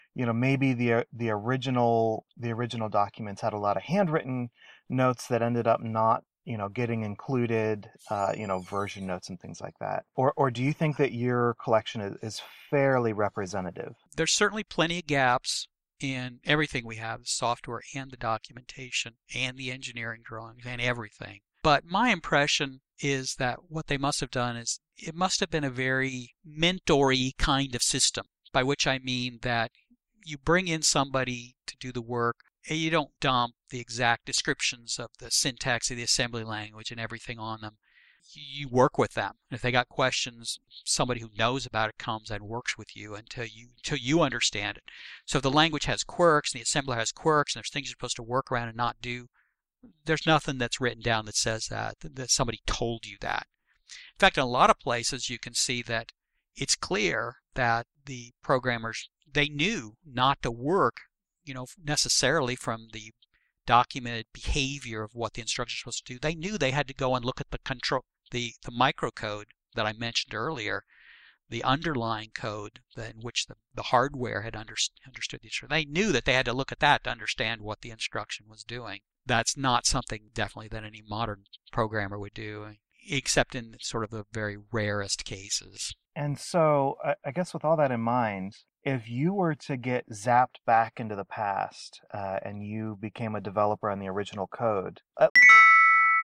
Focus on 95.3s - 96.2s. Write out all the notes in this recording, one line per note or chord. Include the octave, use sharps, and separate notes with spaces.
B6
C#7
E6